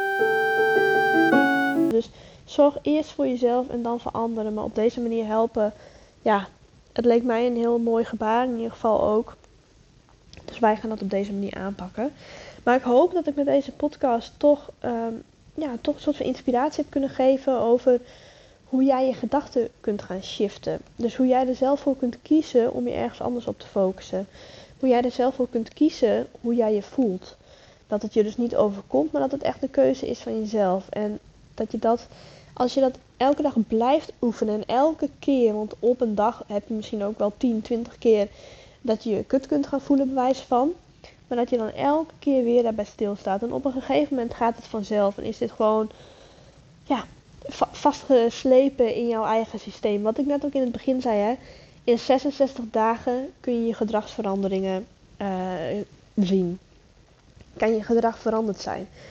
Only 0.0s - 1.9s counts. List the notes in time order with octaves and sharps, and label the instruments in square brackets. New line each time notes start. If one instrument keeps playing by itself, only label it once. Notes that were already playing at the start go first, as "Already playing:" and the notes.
Already playing: [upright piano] G4 [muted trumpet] G5
[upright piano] A4
A4
G4
G4
E4
[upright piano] C#4 [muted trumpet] F#5
[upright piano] E4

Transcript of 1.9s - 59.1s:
Dus zorg eerst voor jezelf en dan voor anderen. Maar op deze manier helpen, ja, het leek mij een heel mooi gebaar in ieder geval ook. Dus wij gaan dat op deze manier aanpakken. Maar ik hoop dat ik met deze podcast toch, um, ja, toch een soort van inspiratie heb kunnen geven over hoe jij je gedachten kunt gaan shiften. Dus hoe jij er zelf voor kunt kiezen om je ergens anders op te focussen. Hoe jij er zelf voor kunt kiezen hoe jij je voelt. Dat het je dus niet overkomt, maar dat het echt een keuze is van jezelf. En dat je dat, als je dat elke dag blijft oefenen en elke keer, want op een dag heb je misschien ook wel 10, 20 keer dat je je kut kunt gaan voelen, bewijs van. Maar dat je dan elke keer weer daarbij stilstaat. En op een gegeven moment gaat het vanzelf. En is dit gewoon, ja, vastgeslepen in jouw eigen systeem. Wat ik net ook in het begin zei, hè. In 66 dagen kun je je gedragsveranderingen uh, zien. Kan je gedrag veranderd zijn.